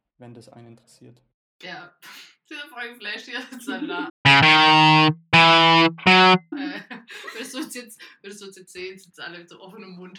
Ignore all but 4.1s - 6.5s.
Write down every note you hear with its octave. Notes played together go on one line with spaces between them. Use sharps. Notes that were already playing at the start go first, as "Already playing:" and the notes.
C#3
D#3
E3
F#3